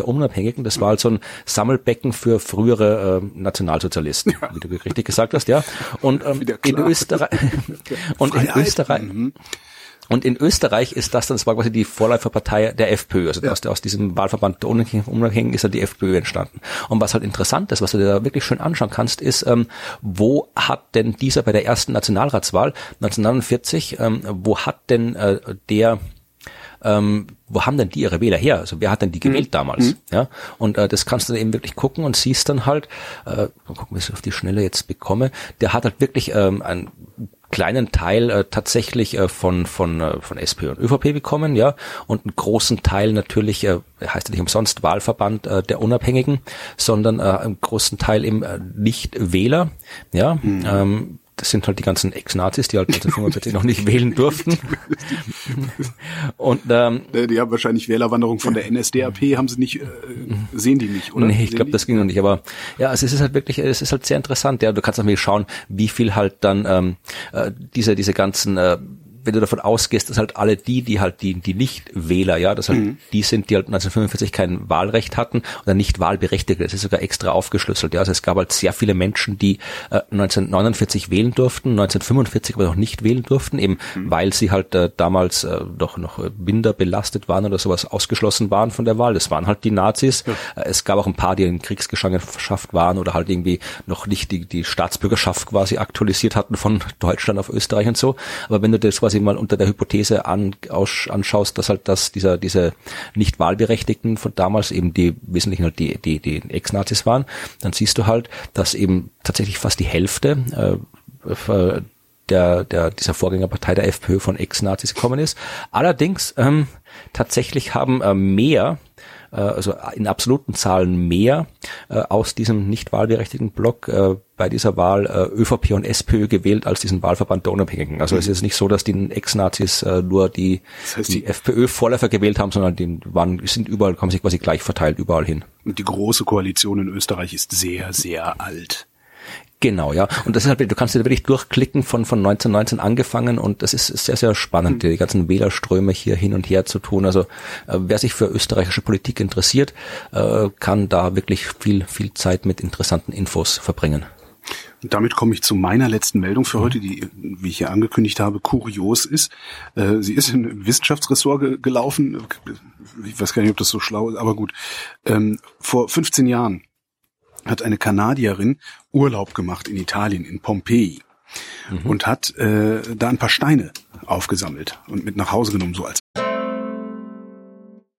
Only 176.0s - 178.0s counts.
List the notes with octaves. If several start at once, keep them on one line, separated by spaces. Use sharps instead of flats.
G3 A3 C4